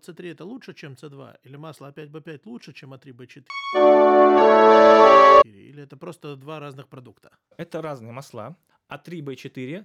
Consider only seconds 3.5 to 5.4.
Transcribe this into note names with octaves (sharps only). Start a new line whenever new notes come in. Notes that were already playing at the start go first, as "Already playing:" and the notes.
Already playing: C#6
A3 D4 F#4 D5
A3 E4 A4 C#5
D5
C#4 G4 C#5